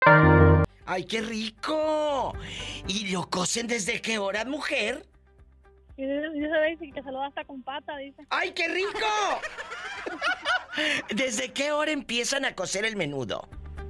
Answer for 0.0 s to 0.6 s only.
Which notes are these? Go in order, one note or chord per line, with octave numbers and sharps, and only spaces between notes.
C5
D#3 A#4 D5
F2
D#3